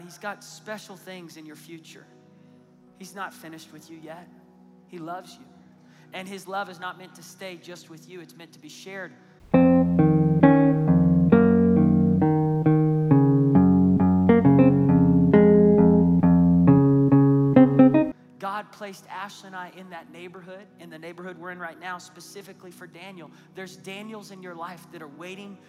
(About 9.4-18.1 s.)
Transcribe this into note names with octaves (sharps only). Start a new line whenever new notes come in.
F2 C4
D#3
D#3 C#4
F2
F#2 A#3
D#3
D#3
D#3
C#3
F#2
F#2
A#3
C#3
C4
F2
F2 G#3
F2
F2
C#3
C#3
C#3 C4
C4
D#4